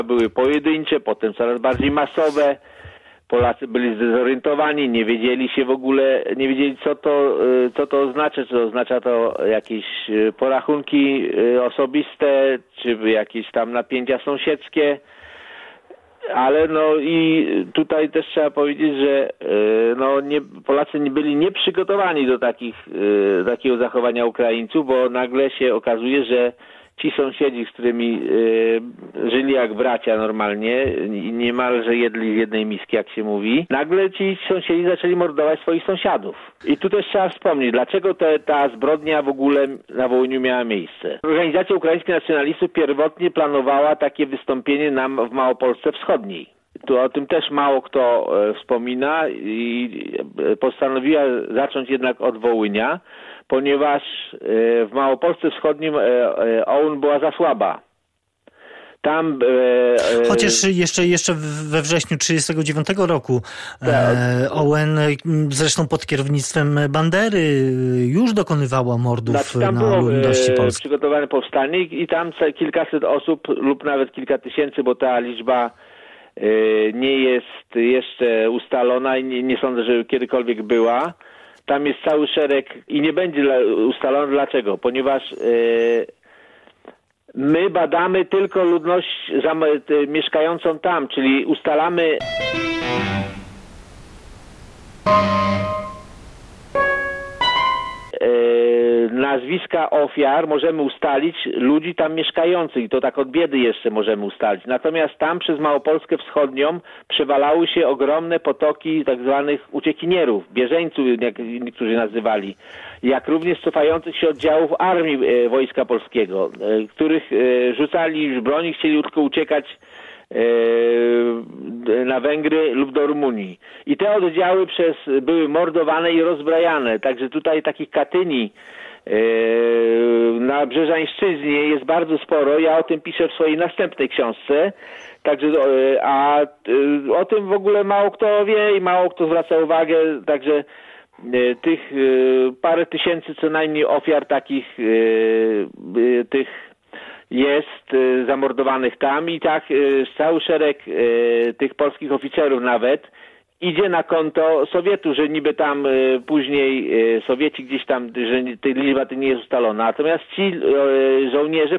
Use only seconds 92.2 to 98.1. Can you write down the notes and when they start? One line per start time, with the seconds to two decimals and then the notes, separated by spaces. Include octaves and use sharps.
92.21 E5
92.41 C5
92.54 E4
92.81 F#4 B4
92.97 G2 G3
95.06 G2 D#5 C6
96.75 C#5
97.41 B5
97.56 C6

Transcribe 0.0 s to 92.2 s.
były pojedyncze, potem coraz bardziej masowe, Polacy byli zdezorientowani, nie wiedzieli się w ogóle, nie wiedzieli co to, y, co to oznacza, czy oznacza to jakieś y, porachunki y, osobiste, czy jakieś tam napięcia sąsiedzkie. Ale no i tutaj też trzeba powiedzieć, że no nie, Polacy nie byli nieprzygotowani do takich, takiego zachowania Ukraińców, bo nagle się okazuje, że ci sąsiedzi, z którymi y, żyli jak bracia normalnie, niemalże jedli z jednej miski, jak się mówi, nagle ci sąsiedzi zaczęli mordować swoich sąsiadów. I tu też trzeba wspomnieć, dlaczego te, ta zbrodnia w ogóle na Wołyniu miała miejsce. Organizacja Ukraińskich Nacjonalistów pierwotnie planowała takie wystąpienie nam w Małopolsce Wschodniej. Tu o tym też mało kto e, wspomina i e, postanowiła zacząć jednak od Wołynia, ponieważ e, w Małopolsce Wschodnim OUN była za słaba. Tam, e, Chociaż jeszcze, jeszcze we wrześniu 1939 roku tak. e, ON, zresztą pod kierownictwem Bandery, już dokonywała mordów znaczy, tam na było, ludności polskiej. przygotowane powstanie i tam kilkaset osób lub nawet kilka tysięcy, bo ta liczba Y, nie jest jeszcze ustalona i nie, nie sądzę, żeby kiedykolwiek była. tam jest cały szereg i nie będzie ustalony dlaczego, ponieważ My badamy tylko ludność mieszkającą tam, czyli ustalamy